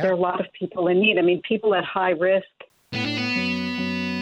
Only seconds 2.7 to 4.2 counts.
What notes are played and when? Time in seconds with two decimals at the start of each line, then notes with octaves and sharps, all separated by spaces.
2.94 A2 B3
3.06 D4
3.18 B3
3.36 F#2
3.78 F#2